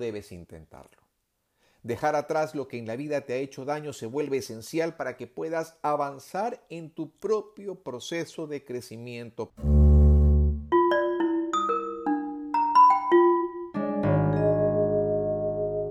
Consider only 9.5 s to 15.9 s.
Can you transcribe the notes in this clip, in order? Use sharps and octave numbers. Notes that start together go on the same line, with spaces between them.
D2
F4
D5
E4
D#6
A#4
D4
A#5
B5
G5
F4
G#3 D4
G#1
G#4 D#5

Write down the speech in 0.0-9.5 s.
debes intentarlo. Dejar atrás lo que en la vida te ha hecho daño se vuelve esencial para que puedas avanzar en tu propio proceso de crecimiento